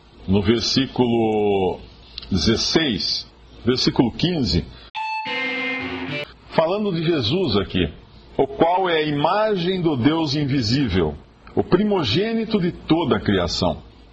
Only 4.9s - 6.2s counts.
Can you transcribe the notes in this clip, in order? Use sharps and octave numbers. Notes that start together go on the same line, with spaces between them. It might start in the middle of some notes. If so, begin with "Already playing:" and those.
A5
B3 C4
F2 F#3
D3 D4